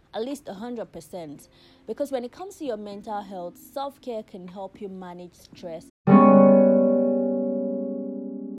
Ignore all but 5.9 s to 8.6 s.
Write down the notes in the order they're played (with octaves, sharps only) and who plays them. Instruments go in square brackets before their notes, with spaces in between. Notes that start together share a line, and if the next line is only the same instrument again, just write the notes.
[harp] G3 G#3 B3 C#4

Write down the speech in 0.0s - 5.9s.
at least 100%. Because when it comes to your mental health, self care can help you manage stress,